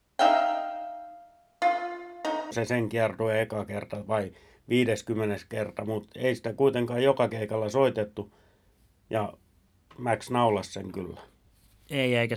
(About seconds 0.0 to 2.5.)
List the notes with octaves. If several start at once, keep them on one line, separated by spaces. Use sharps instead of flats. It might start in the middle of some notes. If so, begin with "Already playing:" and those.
D#4 E5 F5 G5
F4
D#4